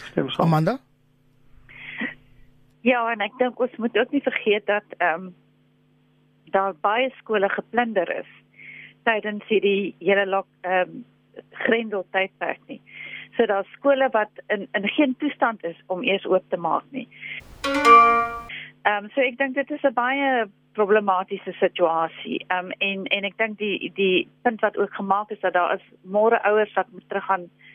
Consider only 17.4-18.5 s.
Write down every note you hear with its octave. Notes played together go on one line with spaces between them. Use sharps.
C#4
D4
A#3